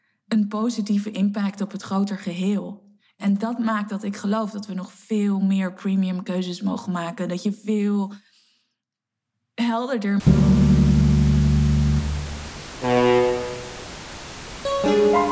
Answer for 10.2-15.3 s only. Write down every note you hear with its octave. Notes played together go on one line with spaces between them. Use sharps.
D2 F#3 G3 A#3
B2
C#5
G3 G#3 D4 G#4
F5 B5 C6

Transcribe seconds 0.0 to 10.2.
een positieve impact op het groter geheel. En dat maakt dat ik geloof dat we nog veel meer premium keuzes mogen maken. Dat je veel helderder